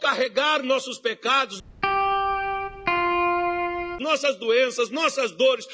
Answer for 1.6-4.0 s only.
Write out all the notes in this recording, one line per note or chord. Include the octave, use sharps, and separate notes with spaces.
G4
F4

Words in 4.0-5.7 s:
nossas doenças, nossas dores,